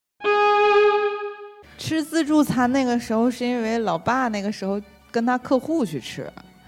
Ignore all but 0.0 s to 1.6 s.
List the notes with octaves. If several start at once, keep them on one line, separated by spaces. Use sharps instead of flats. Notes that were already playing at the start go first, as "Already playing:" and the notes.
G#4 G#5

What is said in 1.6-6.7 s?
吃自助餐那个时候是因为老爸那个时候跟他客户去吃，